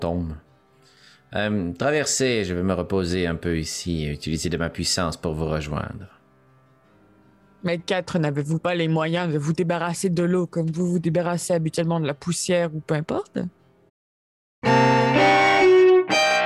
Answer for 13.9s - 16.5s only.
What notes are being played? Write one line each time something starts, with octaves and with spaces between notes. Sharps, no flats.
C3 A#3 A5
D4 D#4 G4 C#6
F#4
B1 D#5 G5 G6